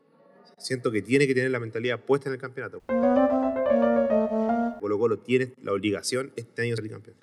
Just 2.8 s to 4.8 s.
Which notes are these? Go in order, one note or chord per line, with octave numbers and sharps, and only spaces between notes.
A#3 C5
B3 C#5
C4 D5
C4 E5
E5
C5
D5
A#3 C#5
D5
C#5
A3 D#5
A3
A#3 F5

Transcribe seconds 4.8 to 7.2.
Colo Colo tiene la obligación este año de salir campeón.